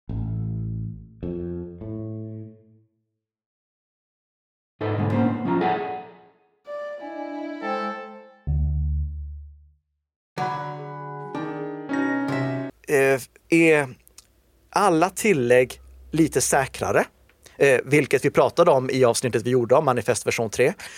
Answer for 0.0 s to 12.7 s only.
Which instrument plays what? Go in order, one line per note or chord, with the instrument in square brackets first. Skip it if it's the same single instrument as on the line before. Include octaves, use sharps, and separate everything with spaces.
[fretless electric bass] A1
F2
A2
[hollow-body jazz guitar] G#2 D#4 A4 B4 D5 D#5
B1 G#2 D3 G#3 B3
A2 A#3 B3 C#4 C5
B3
F3 C#4 F4 D#5 A#5
G#4 A4 D5 E5 F#5 G#5
[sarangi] D5
[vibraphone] D4 G#5 [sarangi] E4 [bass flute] D#5
[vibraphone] G#3 G5 G#5 [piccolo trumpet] A4 [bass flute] C5
[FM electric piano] D2
[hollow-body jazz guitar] D3 F#3 [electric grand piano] F#5 B5
[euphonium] G#4
[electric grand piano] D#3 [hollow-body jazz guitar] D4
[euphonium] B2 [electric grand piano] C#4 D#4 A#6
[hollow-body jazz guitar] C3 E5 [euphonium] F#3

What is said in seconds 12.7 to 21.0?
eh, är alla tillägg lite säkrare eh, vilket vi pratade om i avsnittet vi gjorde om manifest version 3.